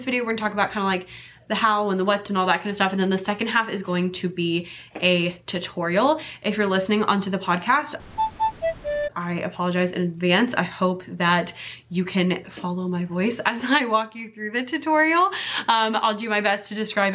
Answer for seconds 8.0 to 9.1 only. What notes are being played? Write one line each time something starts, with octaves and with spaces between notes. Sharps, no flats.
A5
A5
E5
D5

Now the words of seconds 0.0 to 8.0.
video we're to talk about kind of like the how and the what and all that kind of stuff. And then the second half is going to be a tutorial. If you're listening onto the podcast,